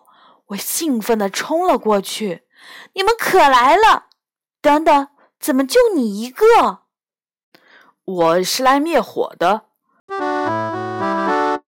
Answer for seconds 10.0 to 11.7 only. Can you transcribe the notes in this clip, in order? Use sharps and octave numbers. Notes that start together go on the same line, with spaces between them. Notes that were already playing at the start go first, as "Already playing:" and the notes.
G4
D4 F#4
A2 E4
A2 F#4
G3 E4 G4
G4
D4 F#4 A4